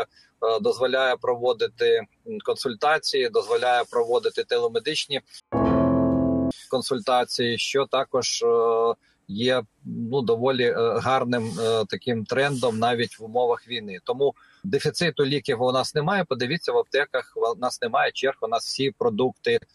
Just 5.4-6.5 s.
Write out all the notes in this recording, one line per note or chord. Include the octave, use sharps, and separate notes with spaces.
F2 C3 E3 A3 C4 C#5